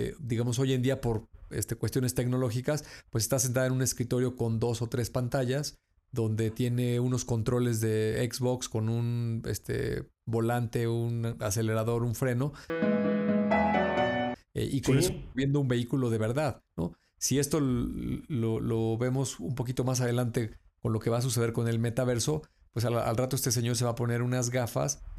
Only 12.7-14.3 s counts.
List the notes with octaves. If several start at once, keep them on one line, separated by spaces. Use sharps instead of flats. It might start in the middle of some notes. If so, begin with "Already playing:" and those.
Already playing: E3
G#3
E3
G#3
E2 E5 G#5
F#3 D5 F#5
B2 D5 F#5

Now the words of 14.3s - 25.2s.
eh, y con eso viendo un vehículo de verdad, ¿no? Si esto lo, vemos un poquito más adelante con lo que va a suceder con el metaverso, pues al, rato este señor se va a poner unas gafas